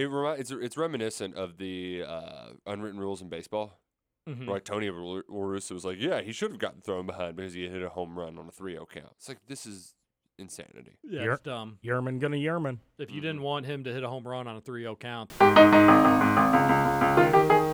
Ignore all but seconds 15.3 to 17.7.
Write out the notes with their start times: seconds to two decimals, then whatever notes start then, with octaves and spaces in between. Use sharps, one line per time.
15.40 G#2 G4
15.56 G#2 D#4
15.72 G#2 D#4
15.88 G#1
16.05 G#1
16.21 G#2
16.37 G#1
16.53 C#2
16.69 C#2
16.85 C#2
17.01 C#2
17.17 D#3 F4
17.33 D#3 G4
17.49 D#3 G#4